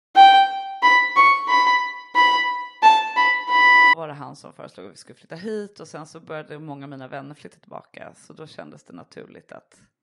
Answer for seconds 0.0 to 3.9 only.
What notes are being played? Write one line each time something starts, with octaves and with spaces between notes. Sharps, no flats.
G5
B5
C#6
B5
B5
A5
B5
B5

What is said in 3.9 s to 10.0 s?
var det han som föreslog att vi skulle flytta hit och sen så började många av mina vänner flytta tillbaka. Så då kändes det naturligt att,